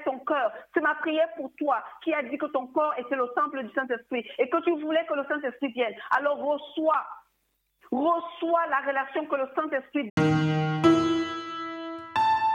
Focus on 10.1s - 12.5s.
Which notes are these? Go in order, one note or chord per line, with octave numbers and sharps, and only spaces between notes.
D#3
E4
A5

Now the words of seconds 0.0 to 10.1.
ton cœur. C'est ma prière pour toi qui a dit que ton corps était le temple du Saint-Esprit et que tu voulais que le Saint-Esprit vienne. Alors reçois Reçois la relation que le Saint-Esprit